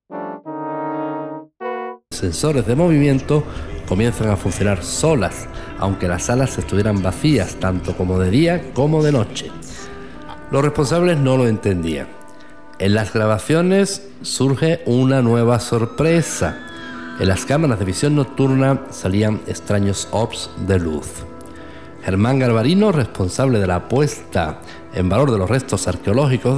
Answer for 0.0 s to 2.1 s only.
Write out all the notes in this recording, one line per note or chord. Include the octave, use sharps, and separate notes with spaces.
F3 G3 A3 C#4 D4
D3 D#3 C#4 D#4
A#3 F#4 B4